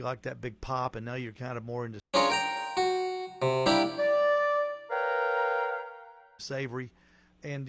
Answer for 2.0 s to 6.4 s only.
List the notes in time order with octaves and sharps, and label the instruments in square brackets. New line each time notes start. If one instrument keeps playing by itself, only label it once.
[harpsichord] C#4 D4 F4 G#4 A#4 C#5
A#4 G5 A#5
F#4
C3
G3 A#3 D4 E4 G4
[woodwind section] D5
A#4 B4 C#5 F5 G5 A#5